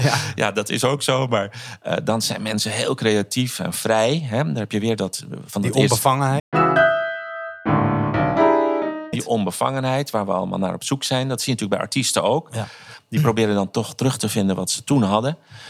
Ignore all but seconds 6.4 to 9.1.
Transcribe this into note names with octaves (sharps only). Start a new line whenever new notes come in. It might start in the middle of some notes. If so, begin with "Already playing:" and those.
C#3 E3 F#4 D#6 E6 E7
E5 D#6 F#6 G6
G#1 D#2 A2 D3
B1 D3
D4 E4 G4 G#4 A#5
D#4